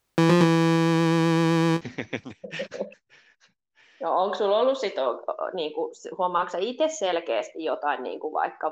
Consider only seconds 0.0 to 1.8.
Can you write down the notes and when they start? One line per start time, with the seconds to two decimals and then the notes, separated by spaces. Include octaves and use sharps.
0.18 E3
0.29 F3
0.41 E3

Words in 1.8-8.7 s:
No onko sulla ollut sit, niin kuin, huomaatko itse selkeästi jotain niin kuin vaikka